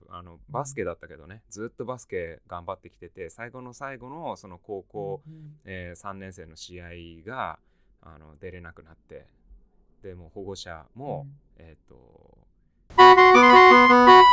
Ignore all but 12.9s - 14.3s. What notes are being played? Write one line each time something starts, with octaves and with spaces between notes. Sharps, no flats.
F#4 B5
F#4 C6
B3 D6
C6
B5
F#4 C6
B3
B3
F#4 B5